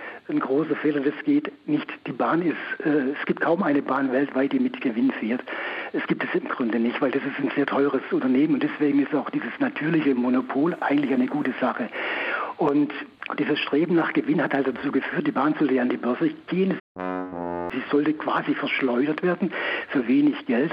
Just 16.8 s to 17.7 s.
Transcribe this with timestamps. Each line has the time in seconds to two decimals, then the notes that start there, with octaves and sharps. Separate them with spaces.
16.96 F#2
17.32 F2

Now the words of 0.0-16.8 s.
ein großer Fehler. Das geht nicht. Die Bahn ist, äh, es gibt kaum eine Bahn weltweit, die mit Gewinn fährt. Es gibt es im Grunde nicht, weil das ist ein sehr teures Unternehmen und deswegen ist auch dieses natürliche Monopol eigentlich eine gute Sache. Und dieses Streben nach Gewinn hat halt dazu geführt, die Bahn sollte an die Börse gehen.